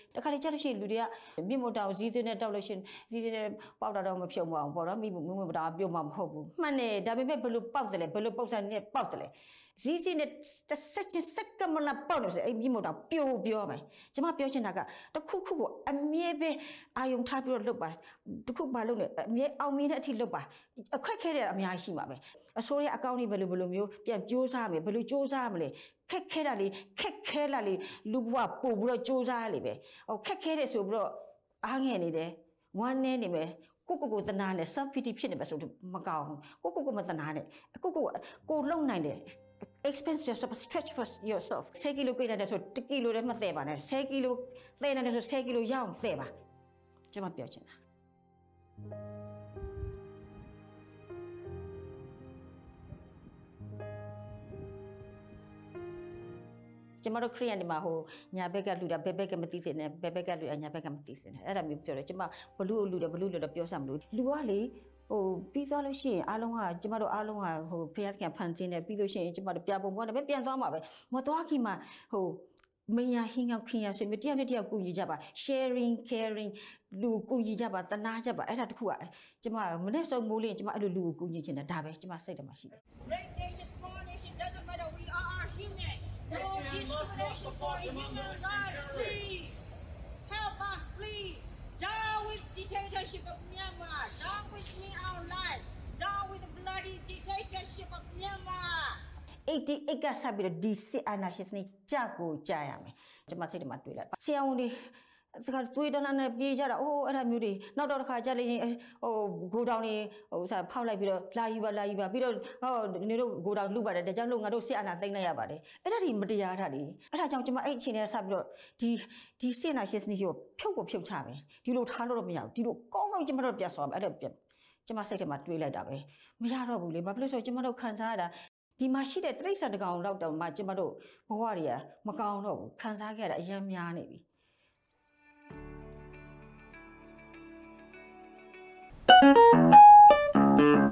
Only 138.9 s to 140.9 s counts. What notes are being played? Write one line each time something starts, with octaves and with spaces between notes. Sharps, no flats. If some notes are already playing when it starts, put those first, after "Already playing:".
F#5
C#4
A#4
E2
G#5
D5
C#2
D3
C#2